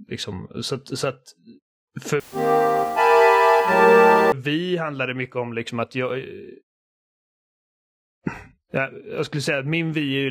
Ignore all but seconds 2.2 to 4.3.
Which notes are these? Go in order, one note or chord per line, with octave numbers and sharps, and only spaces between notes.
D#3 A#3 C4 G4
G4 A#4 E5 G#5 A5 B5
A2 F#3 G#3 G4 A#4 A5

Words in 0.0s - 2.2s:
Liksom. Så, att- så att för